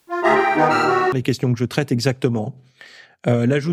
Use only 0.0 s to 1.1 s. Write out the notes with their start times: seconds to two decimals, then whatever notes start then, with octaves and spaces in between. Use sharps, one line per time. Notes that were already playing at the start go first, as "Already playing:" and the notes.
0.09 F4
0.23 D2 F4 G4 G#4 E5 A#5
0.35 G5
0.56 D#3 B3 D#4
0.70 A#2 G4 E6 F6
0.88 F#4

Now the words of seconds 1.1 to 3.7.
les questions que je traite exactement. Euh, l'ajout